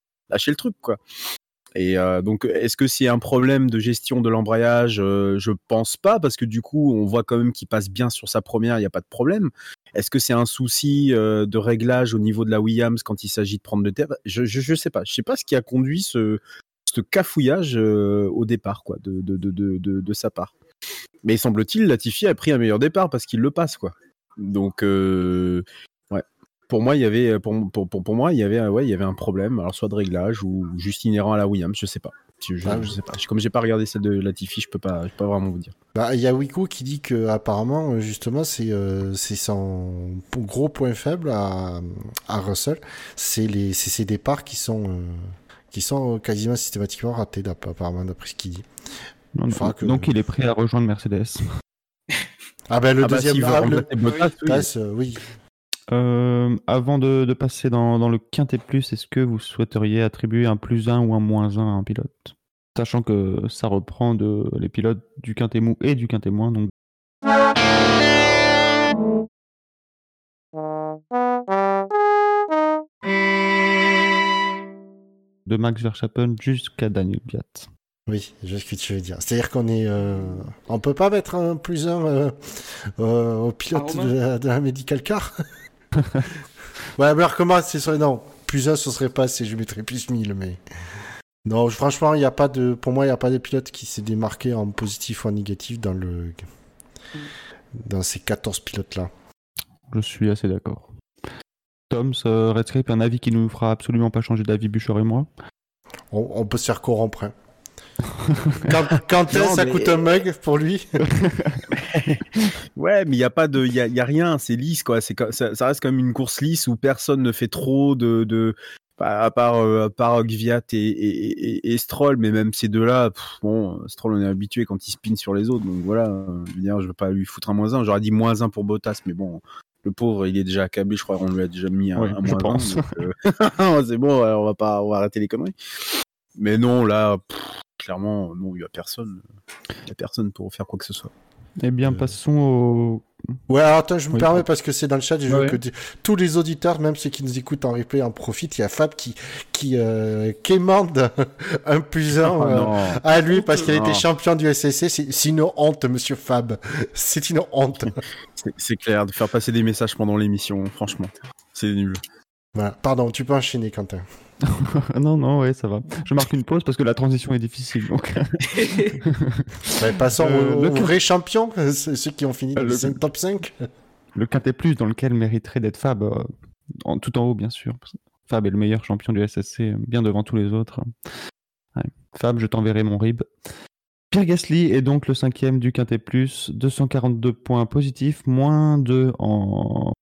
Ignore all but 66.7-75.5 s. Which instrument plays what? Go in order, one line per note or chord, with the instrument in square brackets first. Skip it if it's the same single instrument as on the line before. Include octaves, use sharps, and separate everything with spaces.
[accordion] A3 C#4
[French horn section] D2 [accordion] A2 [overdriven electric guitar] D3 A#3
[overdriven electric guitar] D4
[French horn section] E2 G#3 A3
[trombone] D#3
B3
G3
G#4
D#4
[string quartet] G3 E4 [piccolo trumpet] B5